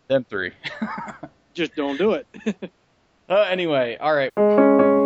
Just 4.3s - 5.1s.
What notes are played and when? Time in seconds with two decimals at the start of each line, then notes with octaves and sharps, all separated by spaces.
4.37 G#3
4.58 C#4
4.79 C#4